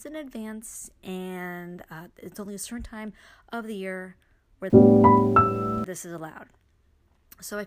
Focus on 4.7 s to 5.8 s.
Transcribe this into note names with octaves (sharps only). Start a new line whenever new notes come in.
A2 G3 B3 D4
B5
E6